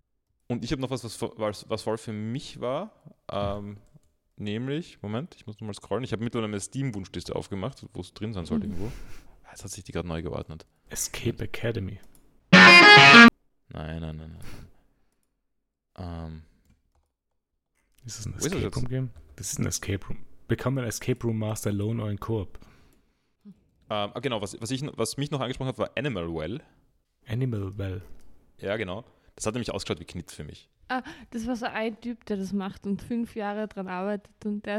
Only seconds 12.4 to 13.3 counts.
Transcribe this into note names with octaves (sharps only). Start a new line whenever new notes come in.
F#2
F4
G#4
C#3
A#3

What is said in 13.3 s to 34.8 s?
Nein, nein, nein, nein. Ähm, Ist das ein Wo ist das Escape jetzt? Room Game? Das ist ein Escape Room. Become an Escape Room Master alone or in Coop. ähm, ah, genau, was, was, ich, was mich noch angesprochen hat, war Animal Well. Animal Well. Ja, genau. Das hat nämlich ausgeschaut wie Knit für mich. Das war so ein Typ, der das macht und fünf Jahre dran arbeitet und der